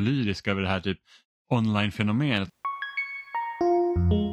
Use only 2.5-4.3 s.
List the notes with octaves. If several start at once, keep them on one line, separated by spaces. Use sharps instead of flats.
C#6
G#6
C#7
A#5
F4
F2
G#3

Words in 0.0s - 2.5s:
lyriska över det här typ online-fenomenet.